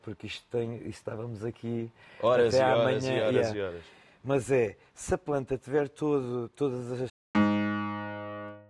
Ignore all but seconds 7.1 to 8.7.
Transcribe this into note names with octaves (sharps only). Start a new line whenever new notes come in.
G#2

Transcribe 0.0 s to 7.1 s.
Porque isto tem. Isto estávamos aqui. Horas até e horas amanhã, e horas yeah. e horas. Mas é, se a planta tiver todo, todas as